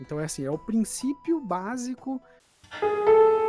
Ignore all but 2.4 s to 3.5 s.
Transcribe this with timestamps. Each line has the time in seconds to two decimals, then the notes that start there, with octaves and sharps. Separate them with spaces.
2.82 G#4
3.07 A4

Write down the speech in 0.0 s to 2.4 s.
Então é assim, é o princípio básico